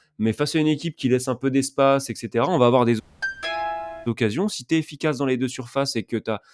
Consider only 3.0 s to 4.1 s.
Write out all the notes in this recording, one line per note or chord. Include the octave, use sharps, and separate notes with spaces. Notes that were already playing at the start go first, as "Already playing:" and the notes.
G6
E4 F4 E5 G#5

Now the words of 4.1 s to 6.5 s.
occasions. Si tu es efficace dans les deux surfaces et que tu